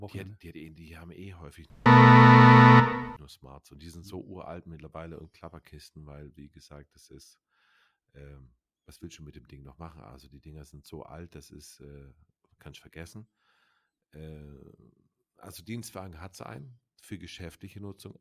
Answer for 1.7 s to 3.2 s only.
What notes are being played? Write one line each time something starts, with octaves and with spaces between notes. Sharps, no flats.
B2 A3 B3 A#4